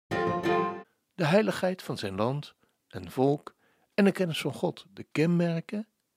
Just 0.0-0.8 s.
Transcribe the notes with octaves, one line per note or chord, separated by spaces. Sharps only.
F3 G3 C4 F4 A4
F3
F3 G3 C4 F4 A4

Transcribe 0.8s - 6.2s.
de heiligheid van zijn land en volk en de kennis van God, de kenmerken